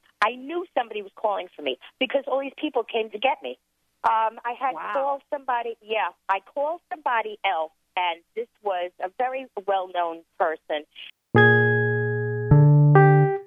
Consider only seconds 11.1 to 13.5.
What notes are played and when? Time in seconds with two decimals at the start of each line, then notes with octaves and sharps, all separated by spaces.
11.35 A#2 G#4 G#6
12.51 D3
12.95 G4